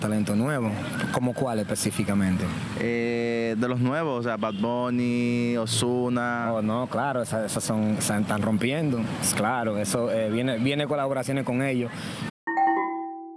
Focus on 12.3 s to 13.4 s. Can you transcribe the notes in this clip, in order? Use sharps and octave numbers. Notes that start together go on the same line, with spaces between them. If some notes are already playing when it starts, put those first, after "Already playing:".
E4
G5
E4
F#4